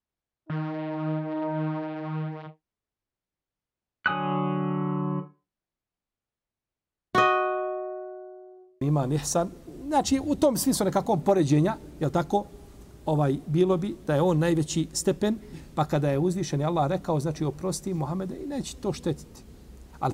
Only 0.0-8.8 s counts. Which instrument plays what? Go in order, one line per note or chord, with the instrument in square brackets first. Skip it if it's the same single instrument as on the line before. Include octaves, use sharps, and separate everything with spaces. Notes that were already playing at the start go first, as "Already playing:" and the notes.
[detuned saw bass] D#3 [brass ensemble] D#4
[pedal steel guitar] D3 F#3 G#5 D#6 F#6
[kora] F#4 D#5